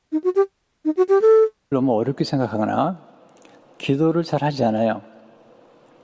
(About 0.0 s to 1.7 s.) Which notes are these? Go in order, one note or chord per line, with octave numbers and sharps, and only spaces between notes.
D#4
F#4
G4
D#4
F#4
G4
A4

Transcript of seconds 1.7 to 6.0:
너무 어렵게 생각하거나 기도를 잘 하지 않아요.